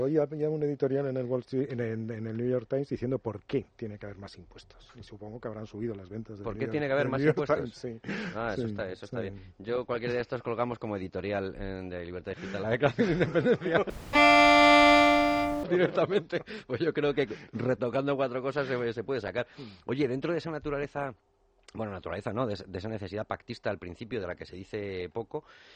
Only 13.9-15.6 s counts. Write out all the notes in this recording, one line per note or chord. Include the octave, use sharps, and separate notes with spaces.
D4 F5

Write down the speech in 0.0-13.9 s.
Hoy había un editorial en el, Wall Street, en, en el New York Times diciendo por qué tiene que haber más impuestos. Y supongo que habrán subido las ventas. ¿Por qué tiene que haber más impuestos? Sí. Ah, eso está, eso está bien. Yo cualquier de estos colgamos como editorial eh, de Libertad Digital la declaración de independencia